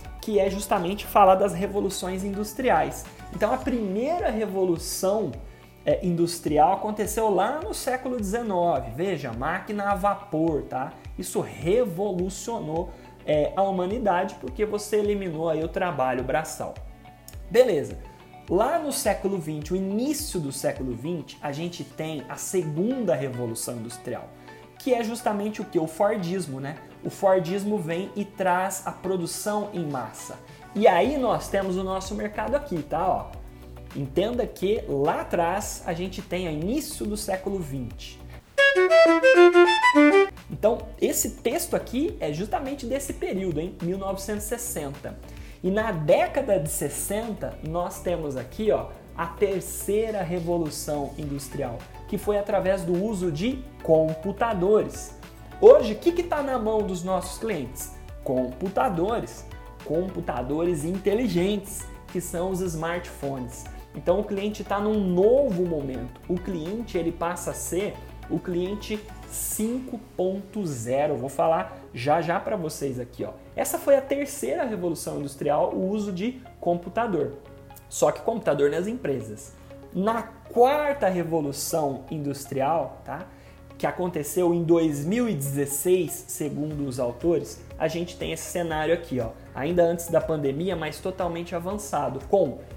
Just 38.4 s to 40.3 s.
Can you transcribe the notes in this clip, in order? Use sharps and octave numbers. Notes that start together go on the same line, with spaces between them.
C#5
F#4
E5
E4
C5
F4
F4
A5
B5
D4
G4